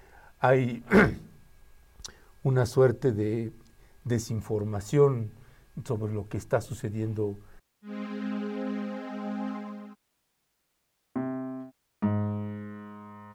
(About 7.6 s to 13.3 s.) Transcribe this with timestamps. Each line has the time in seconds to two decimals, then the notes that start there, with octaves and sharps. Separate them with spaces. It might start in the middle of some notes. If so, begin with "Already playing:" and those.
7.81 G#3 C4
11.16 C3
12.02 G#2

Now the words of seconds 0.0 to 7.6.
Hay una suerte de desinformación sobre lo que está sucediendo